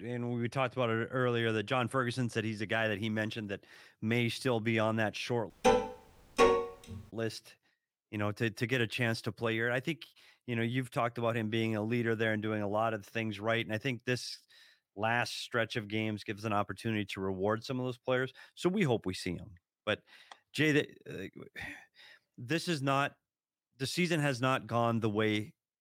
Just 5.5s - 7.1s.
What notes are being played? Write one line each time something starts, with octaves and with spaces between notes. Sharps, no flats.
D4 A4 B4 G5
D4 F#4 A#4 C#5 A#5 C#6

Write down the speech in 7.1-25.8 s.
list, you know, to to get a chance to play here. I think, you know, you've talked about him being a leader there and doing a lot of things right. And I think this last stretch of games gives an opportunity to reward some of those players. So we hope we see him. But Jay, that uh, this is not the season has not gone the way